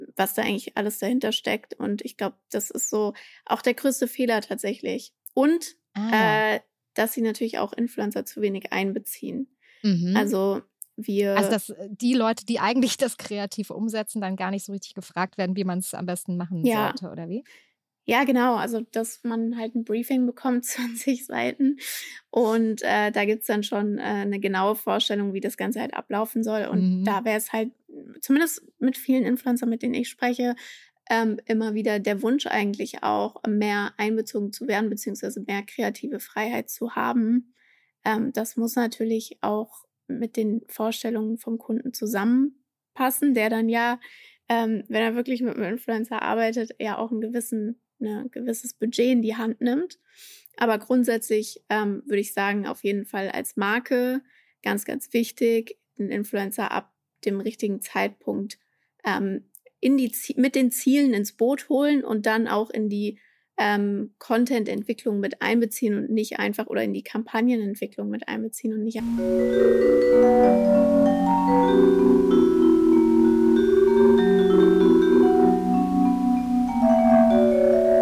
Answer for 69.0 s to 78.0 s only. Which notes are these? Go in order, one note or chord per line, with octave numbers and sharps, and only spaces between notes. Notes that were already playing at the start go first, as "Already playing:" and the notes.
Already playing: A#3
F#4 C#5
B4
F#4 G4
A#4
D4 B4
B4
A#3
F#5
G3 D5
D5
C#4
F#3 G5
A#5
C#4
B4
F#4
B3 G4
B3
E4 F#4
E4
A#3
F#4
F#4 G4
G4
A#3
G4
F#3 G4
F#4
E4
G4
B3 F#4
G4
B3
F#5
F#3
C#4
B3
B3
A#3 G5
E5
F#5
A#3
E5
F#4 D5
C#5
F#4
E5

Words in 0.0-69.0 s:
was da eigentlich alles dahinter steckt. Und ich glaube, das ist so auch der größte Fehler tatsächlich. Und ah. äh, dass sie natürlich auch Influencer zu wenig einbeziehen. Mhm. Also wir also, dass äh, die Leute, die eigentlich das kreativ umsetzen, dann gar nicht so richtig gefragt werden, wie man es am besten machen ja. sollte, oder wie? Ja, genau. Also, dass man halt ein Briefing bekommt, 20 Seiten. Und äh, da gibt's dann schon äh, eine genaue Vorstellung, wie das Ganze halt ablaufen soll. Und mhm. da wäre es halt, zumindest mit vielen Influencern, mit denen ich spreche, ähm, immer wieder der Wunsch eigentlich auch, mehr einbezogen zu werden, beziehungsweise mehr kreative Freiheit zu haben. Ähm, das muss natürlich auch mit den Vorstellungen vom Kunden zusammenpassen, der dann ja, ähm, wenn er wirklich mit einem Influencer arbeitet, ja auch ein gewissen, ne, gewisses Budget in die Hand nimmt. Aber grundsätzlich ähm, würde ich sagen, auf jeden Fall als Marke ganz, ganz wichtig, den Influencer ab dem richtigen Zeitpunkt ähm, in die, mit den Zielen ins Boot holen und dann auch in die ähm, Content-Entwicklung mit einbeziehen und nicht einfach oder in die Kampagnenentwicklung mit einbeziehen und nicht